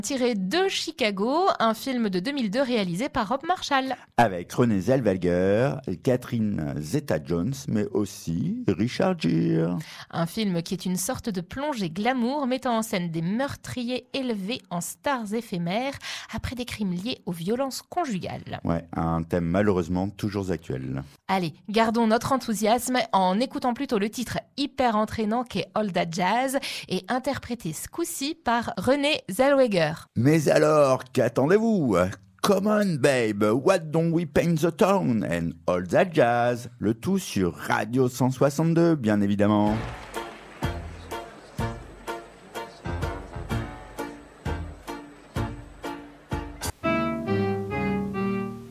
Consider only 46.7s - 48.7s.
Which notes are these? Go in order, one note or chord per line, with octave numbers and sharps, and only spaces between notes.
D#2 C#3 G#3 E4
G#2 G3 G4
D#2 C#3 G3 G#4
A#2 G3 G4